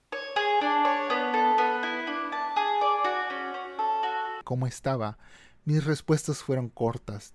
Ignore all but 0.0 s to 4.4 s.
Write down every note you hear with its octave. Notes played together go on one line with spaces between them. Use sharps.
C#5
G#4
D4
C#5
B3
A4
B3
E4
D4
A5
G#4
D5
F#4
C#4
C#4
A4
F#4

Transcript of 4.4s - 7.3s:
cómo estaba. Mis respuestas fueron cortas,